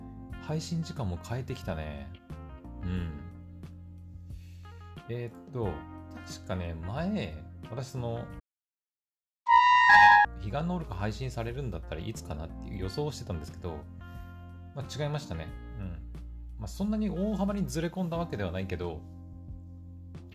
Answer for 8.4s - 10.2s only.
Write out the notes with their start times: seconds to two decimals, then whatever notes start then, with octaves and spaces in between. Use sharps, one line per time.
9.48 A#5 B5
9.89 G#5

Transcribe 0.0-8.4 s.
配信時間も変えてきたね。うん。えーっと、確かね、前、私その、